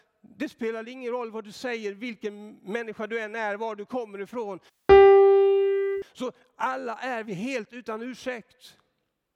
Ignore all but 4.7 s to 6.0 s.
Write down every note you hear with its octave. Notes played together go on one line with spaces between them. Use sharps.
G4